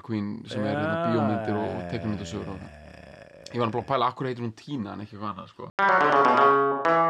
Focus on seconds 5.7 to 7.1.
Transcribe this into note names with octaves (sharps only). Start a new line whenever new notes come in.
G3
F#3
D3
C#3
B2
C#3
E3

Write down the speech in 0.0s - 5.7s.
Queen sem er hérna Já. bíómyndir og teiknumyndasögur og það ég var að pæla, akkur heitir hún Tina en ekki hvað annað sko.